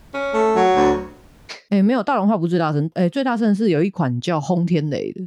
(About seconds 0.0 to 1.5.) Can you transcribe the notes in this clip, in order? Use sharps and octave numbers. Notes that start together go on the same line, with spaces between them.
C#4
A3
F#3
D2